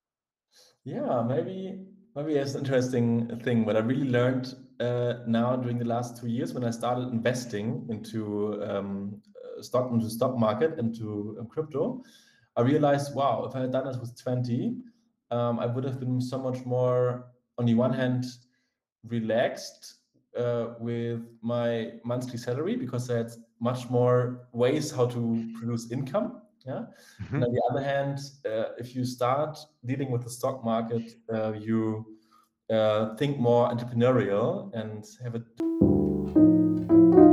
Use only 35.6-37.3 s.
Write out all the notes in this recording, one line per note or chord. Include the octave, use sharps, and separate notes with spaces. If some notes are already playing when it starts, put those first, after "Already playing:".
Already playing: E4
D2 D3 G3
A2 F3 D#4
A2 F3 E4
F#4
D#4 F4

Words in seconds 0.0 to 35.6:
Yeah, maybe maybe it's an interesting thing. What I really learned uh, now during the last two years when I started investing into um, uh, stock into stock market into um, crypto, I realized, wow, if I had done it with 20, um, I would have been so much more, on the one hand, relaxed uh, with my monthly salary because I had much more ways how to produce income. Yeah. Mm-hmm. And on the other hand, uh, if you start dealing with the stock market, uh, you uh, think more entrepreneurial and have a